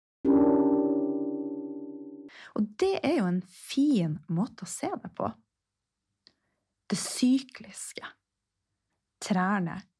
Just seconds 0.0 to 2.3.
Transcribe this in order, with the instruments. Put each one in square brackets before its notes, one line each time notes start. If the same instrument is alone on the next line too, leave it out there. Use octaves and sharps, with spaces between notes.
[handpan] C#4 D4 E4 G4 A#4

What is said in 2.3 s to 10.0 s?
Og det er jo en fin måte å se det på. Det sykliske. Trærne,